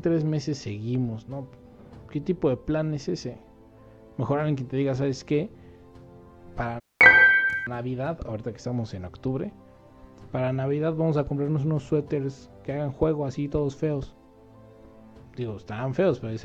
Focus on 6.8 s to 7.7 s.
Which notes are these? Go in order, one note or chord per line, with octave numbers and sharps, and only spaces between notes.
G6 B6 C#7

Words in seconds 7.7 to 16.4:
Navidad, ahorita que estamos en octubre, para Navidad vamos a comprarnos unos suéteres que hagan juego así, todos feos. Digo, estarán feos, pero es